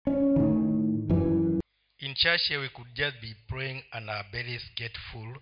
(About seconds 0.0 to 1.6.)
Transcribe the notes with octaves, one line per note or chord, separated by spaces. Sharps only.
C#4
A2 D#3
F#2 E3